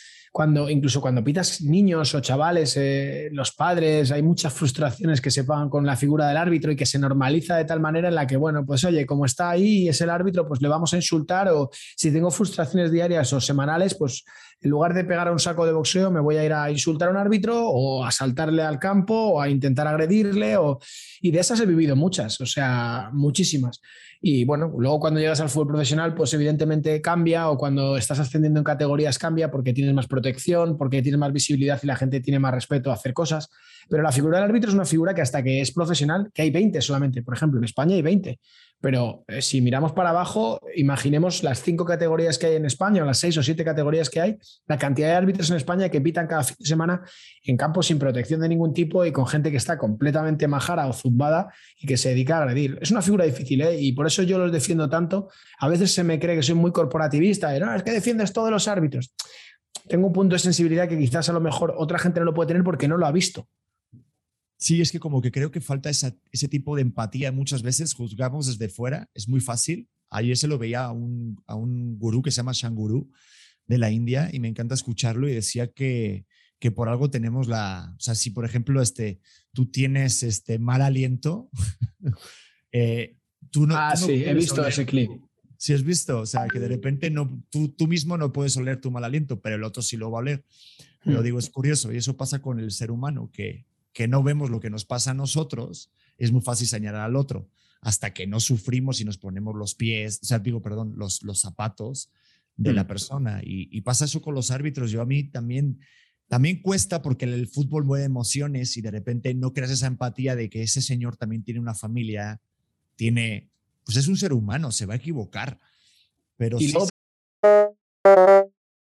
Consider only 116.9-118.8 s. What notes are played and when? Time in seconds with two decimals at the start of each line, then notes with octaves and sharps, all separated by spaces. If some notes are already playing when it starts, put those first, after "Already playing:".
117.43 G#3
118.05 G3
118.16 F#3
118.27 G3